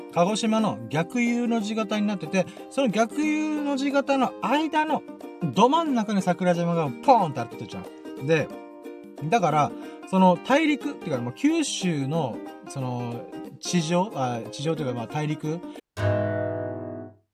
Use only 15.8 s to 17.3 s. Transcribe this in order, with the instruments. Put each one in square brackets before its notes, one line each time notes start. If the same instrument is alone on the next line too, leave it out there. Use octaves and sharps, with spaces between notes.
[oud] G#2 B2 E3